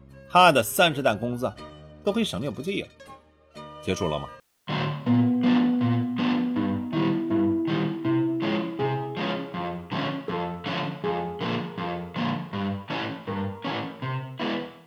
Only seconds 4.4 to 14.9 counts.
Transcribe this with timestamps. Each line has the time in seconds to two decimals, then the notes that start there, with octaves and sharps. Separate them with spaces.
4.69 D3 F#3 A3 C4
5.06 A#2 B3
5.43 F3 A3 B3 D4
5.81 A#2
6.18 F3 A3 B3 D4
6.56 G2 D#4
6.92 D#3 G3 E4
7.30 G2 E4
7.67 D#3 G3
8.05 C3 E4
8.42 F3 G#3 C#4
8.79 C3 G#4
9.17 F3 G#3 C#4
9.54 F2
9.92 D3 F3 A3 C#4
10.28 F2 A4
10.66 D3 F3 A3 C#4
11.04 F2 G#4
11.41 D3 F3 A#3 A#4
11.78 F2 A4
12.16 D3 F3 A#3
12.53 G2
12.90 E3 A3 C#4
13.27 G2 A#4
13.65 E3 A3 C#4
14.02 C3
14.40 E3 G#3 B3 E4